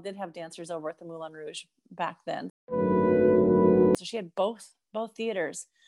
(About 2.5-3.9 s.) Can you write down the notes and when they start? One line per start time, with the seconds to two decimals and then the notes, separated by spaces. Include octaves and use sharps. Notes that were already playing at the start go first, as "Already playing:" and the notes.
2.71 G#1 F#2 D3 F#3 A3 B4
3.42 B4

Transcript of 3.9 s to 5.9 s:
So she had both both theaters.